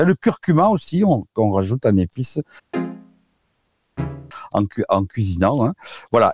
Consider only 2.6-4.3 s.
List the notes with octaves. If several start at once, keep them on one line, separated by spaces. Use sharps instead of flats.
F3 G#3 C4 F4 G#4
D#2 C#3 E3